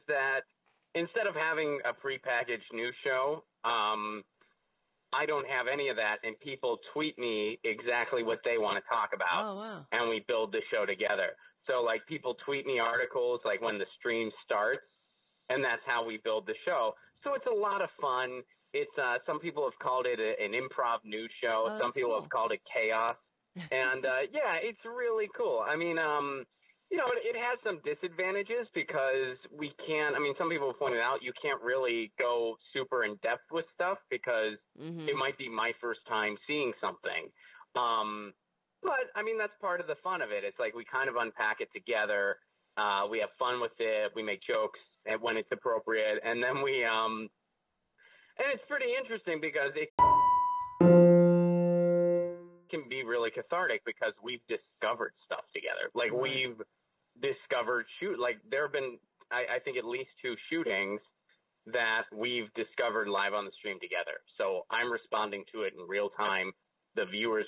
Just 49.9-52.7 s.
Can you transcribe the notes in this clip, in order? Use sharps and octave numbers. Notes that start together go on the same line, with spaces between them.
B5
F3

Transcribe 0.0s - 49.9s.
that instead of having a prepackaged news show, um, I don't have any of that, and people tweet me exactly what they want to talk about, oh, wow. and we build the show together. So like people tweet me articles like when the stream starts, and that's how we build the show. So it's a lot of fun. It's uh, some people have called it a, an improv news show. Oh, some people cool. have called it chaos, and uh, yeah, it's really cool. I mean, um, you know, it, it has some disadvantages because we can't. I mean, some people pointed out you can't really go super in depth with stuff because mm-hmm. it might be my first time seeing something. Um, but I mean, that's part of the fun of it. It's like we kind of unpack it together. Uh, we have fun with it. We make jokes when it's appropriate, and then we. Um, and it's pretty interesting because it